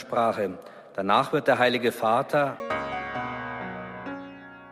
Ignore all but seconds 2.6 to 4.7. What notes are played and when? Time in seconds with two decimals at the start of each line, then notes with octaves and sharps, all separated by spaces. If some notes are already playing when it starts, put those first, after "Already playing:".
Already playing: A#3 C#5
2.70 C#2 D#5
2.92 F#5
3.15 B2 F#5
3.61 F#3
4.06 C#4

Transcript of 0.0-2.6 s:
Sprache. Danach wird der Heilige Vater